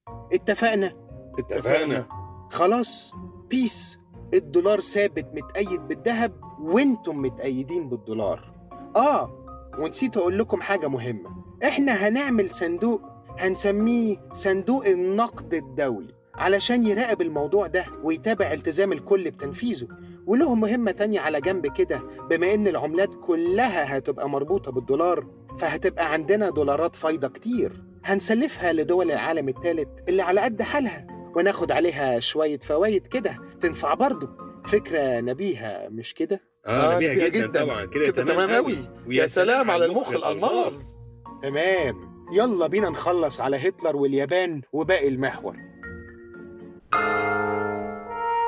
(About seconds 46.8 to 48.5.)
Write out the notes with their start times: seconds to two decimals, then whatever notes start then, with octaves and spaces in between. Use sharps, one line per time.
46.93 G#2 A4 F5 D#6
48.08 A#4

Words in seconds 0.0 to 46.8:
اتفقنا؟ اتفقنا. خلاص بيس. الدولار ثابت متأيد بالذهب وإنتم متأيدين بالدولار. آه ونسيت أقول لكم حاجة مهمة. إحنا هنعمل صندوق هنسميه صندوق النقد الدولي علشان يراقب الموضوع ده ويتابع التزام الكل بتنفيذه. وله مهمة تانية على جنب كده بما إن العملات كلها هتبقى مربوطة بالدولار فهتبقى عندنا دولارات فايضة كتير. هنسلفها لدول العالم الثالث اللي على قد حالها وناخد عليها شوية فوايد كده تنفع برضه. فكرة نبيهة مش كده؟ آه نبيها جدا, طبعا. كده, تمام قوي. يا سلام على المخ الألماس. تمام. يلا بينا نخلص على هتلر واليابان وباقي المحور.